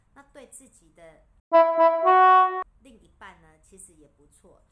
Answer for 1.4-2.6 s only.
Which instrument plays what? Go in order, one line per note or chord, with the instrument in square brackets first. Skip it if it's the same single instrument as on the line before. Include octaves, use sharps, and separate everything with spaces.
[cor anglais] E4
E4
F#4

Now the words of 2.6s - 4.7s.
另一半呢，其实也不错。